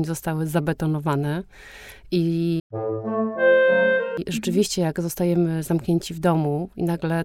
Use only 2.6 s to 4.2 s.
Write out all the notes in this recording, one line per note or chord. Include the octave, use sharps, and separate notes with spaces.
A2
A3
F2 C5
C#3 F#3 A3
A#4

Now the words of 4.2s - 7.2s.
mhm. rzeczywiście, jak zostajemy zamknięci w domu i nagle